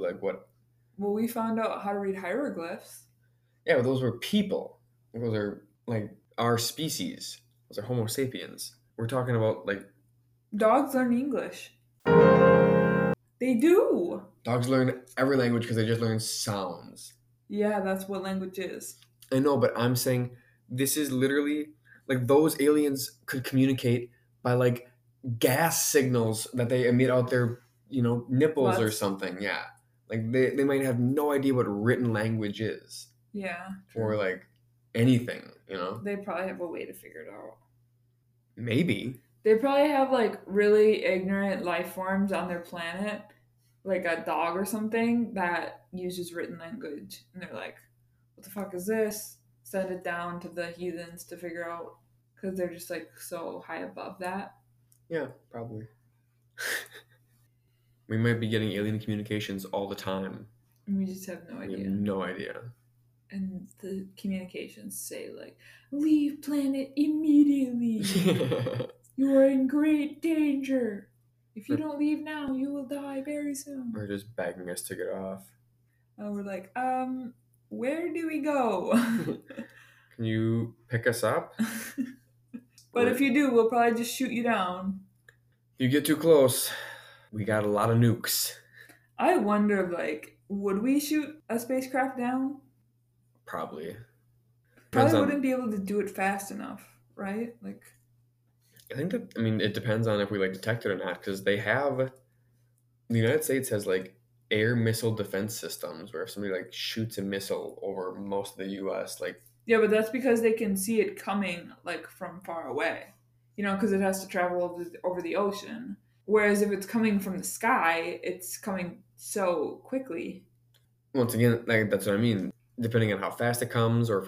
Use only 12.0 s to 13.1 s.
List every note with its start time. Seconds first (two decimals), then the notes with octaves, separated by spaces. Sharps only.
12.06 F2 C#3 G#3 C4 A#4
12.21 C5
12.35 C5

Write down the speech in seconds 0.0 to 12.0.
Like, what? well, we found out how to read hieroglyphs. Yeah, but those were people. Those are like our species. Those are Homo sapiens. We're talking about like Dogs learn English.